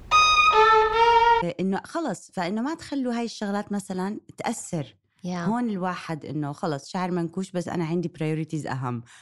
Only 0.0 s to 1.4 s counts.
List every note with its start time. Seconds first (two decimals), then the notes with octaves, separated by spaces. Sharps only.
0.12 D#6
0.53 A4
0.93 A#4